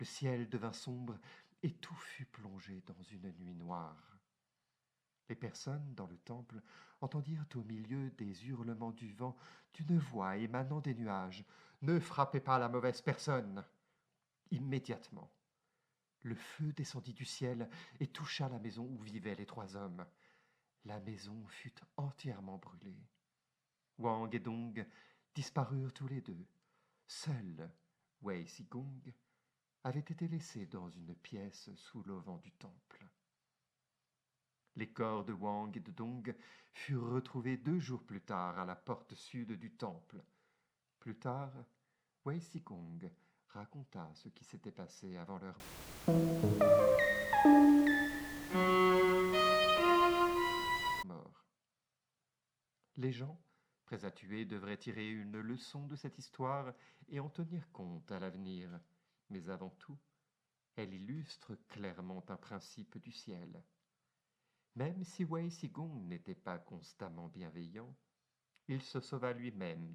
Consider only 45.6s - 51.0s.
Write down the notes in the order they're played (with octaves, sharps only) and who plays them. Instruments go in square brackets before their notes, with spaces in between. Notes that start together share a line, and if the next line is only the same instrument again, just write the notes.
[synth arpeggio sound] E3
G#2
D5
C5
A#6
G#5
D4
A6
[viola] F#3
D#5
F4
B5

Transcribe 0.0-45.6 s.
ciel devint sombre et tout fut plongé dans une nuit noire. Les personnes dans le temple entendirent au milieu des hurlements du vent d'une voix émanant des nuages. Ne frappez pas la mauvaise personne. Immédiatement, le feu descendit du ciel et toucha la maison où vivaient les trois hommes. La maison fut entièrement brûlée. Wang et Dong disparurent tous les deux. Seul Wei Sigong avait été laissé dans une pièce sous l'auvent du temple. Les corps de Wang et de Dong furent retrouvés deux jours plus tard à la porte sud du temple. Plus tard, Wei Sikong raconta ce qui s'était passé avant leur